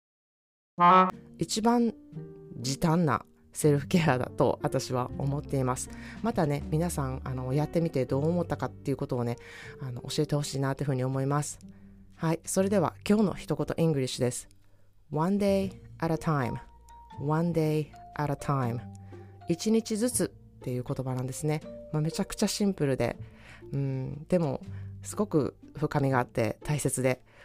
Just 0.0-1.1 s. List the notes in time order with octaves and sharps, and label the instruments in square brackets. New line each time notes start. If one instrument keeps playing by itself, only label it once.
[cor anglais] F3
F#3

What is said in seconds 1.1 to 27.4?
一番時短なセルフケアだと私は思っています。またね、皆さん、あの、やってみてどう思ったかっていうことをね、あの、教えてほしいなというふうに思います。はい。それでは今日の一言 English です。One day at a time one day at a time 一日ずつっていう言葉なんですね。まあ、めちゃくちゃシンプルで、うん、でも、すごく深みがあって大切で、